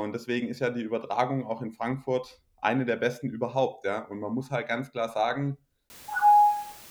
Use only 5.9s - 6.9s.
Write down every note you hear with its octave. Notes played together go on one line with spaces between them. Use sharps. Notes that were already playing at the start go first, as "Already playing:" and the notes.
G#5
F#6
G#5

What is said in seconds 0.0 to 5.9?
Und deswegen ist ja die Übertragung auch in Frankfurt eine der besten überhaupt, ja. Und man muss halt ganz klar sagen,